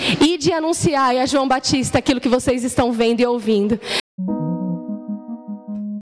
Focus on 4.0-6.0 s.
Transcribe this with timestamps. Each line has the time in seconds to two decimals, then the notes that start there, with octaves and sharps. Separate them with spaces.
4.18 F#3
4.28 G#3 B3 D#4
4.39 D#3
4.48 F3
4.60 F#3
4.68 F3
4.88 G#3
5.08 G#3
5.28 A#3
5.48 G#3
5.68 G#3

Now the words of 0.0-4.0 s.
Ide anunciar a João Batista aquilo que vocês estão vendo e ouvindo,